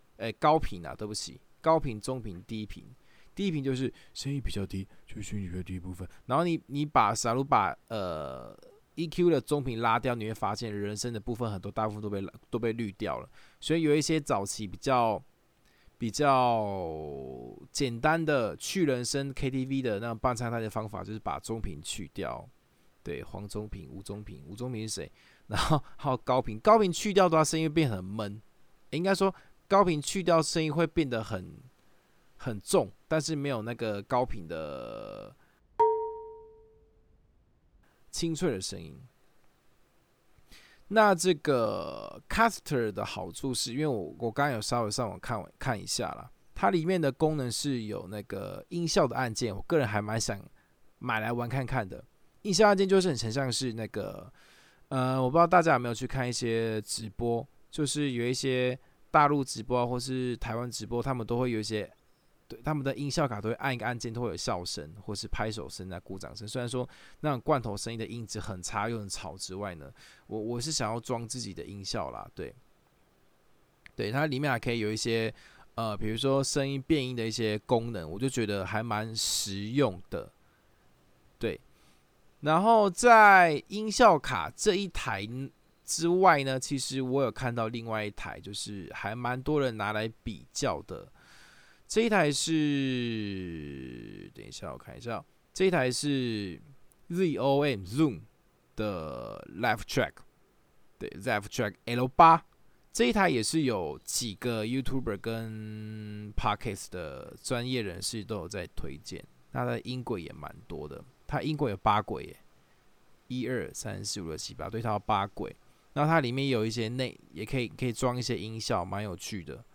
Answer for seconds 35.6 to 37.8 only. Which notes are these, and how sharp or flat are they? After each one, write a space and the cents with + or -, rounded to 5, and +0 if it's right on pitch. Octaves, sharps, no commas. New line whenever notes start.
A4 +0 A#5 +0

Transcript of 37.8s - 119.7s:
清脆的声音。那这个 Caster 的好处是因为我我刚刚有稍微上网看看一下了。它里面的功能是有那个音效的按键，我个人还蛮想买来玩看看的。音效按键就是很像是那个，呃，我不知道大家有没有去看一些直播，就是有一些大陆直播或是台湾直播，他们都会有一些，对他们的音效卡都会按一个按键，都会有笑声或是拍手声啊、鼓掌声。虽然说那种罐头声音的音质很差又很吵之外呢，我我是想要装自己的音效啦，对，对，它里面还可以有一些。呃，比如说声音变音的一些功能，我就觉得还蛮实用的。对，然后在音效卡这一台之外呢，其实我有看到另外一台，就是还蛮多人拿来比较的。这一台是，等一下我看一下，这一台是 ZOM Zoom 的 life Track，对，life Track L 八。这一台也是有几个 YouTuber 跟 Podcast 的专业人士都有在推荐，它的音轨也蛮多的，它音轨有八轨耶，一二三四五六七八，对，它有八轨。然后它里面有一些内，也可以可以装一些音效，蛮有趣的。